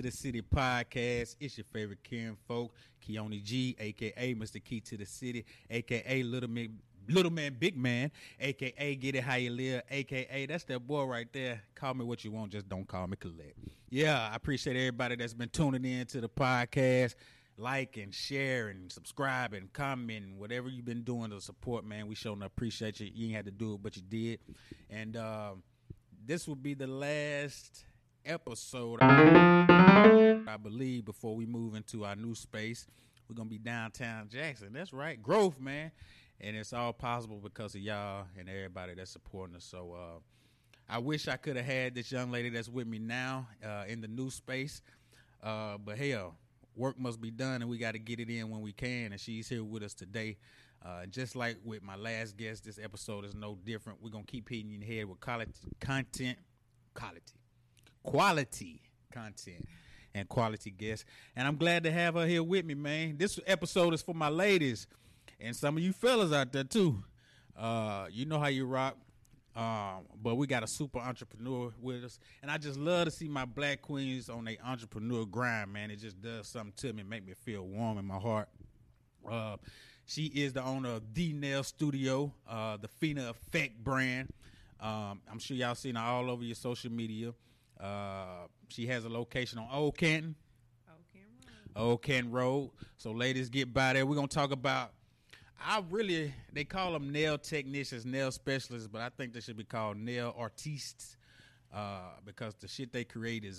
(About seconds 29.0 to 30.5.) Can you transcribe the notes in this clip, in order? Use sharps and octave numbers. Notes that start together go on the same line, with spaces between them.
C3
C#3
D#3
E3
F3
F3
F#3
G3
G#3
A3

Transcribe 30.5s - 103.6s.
I believe, before we move into our new space. We're gonna be downtown Jackson. That's right, growth, man, and it's all possible because of y'all and everybody that's supporting us. So, uh, I wish I could have had this young lady that's with me now uh, in the new space, uh, but hell, work must be done, and we got to get it in when we can. And she's here with us today. Uh, just like with my last guest, this episode is no different. We're gonna keep hitting you in the head with quality content, quality quality content and quality guests. And I'm glad to have her here with me, man. This episode is for my ladies and some of you fellas out there too. Uh, you know how you rock. Um, but we got a super entrepreneur with us, and I just love to see my black queens on a entrepreneur grind, man. It just does something to me, make me feel warm in my heart. Uh, she is the owner of D Nail Studio, uh, the Fina Effect brand. Um, I'm sure y'all seen her all over your social media. Uh, she has a location on Old Canton. Old Canton Road. Old Canton Road. So ladies, get by there. We're gonna talk about. I really they call them nail technicians, nail specialists, but I think they should be called nail artistes. Uh, because the shit they create is